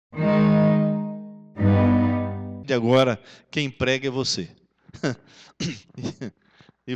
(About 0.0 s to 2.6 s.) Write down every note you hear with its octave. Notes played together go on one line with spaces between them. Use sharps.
D#3 G#3 D#4
G2 G3 B3 D#4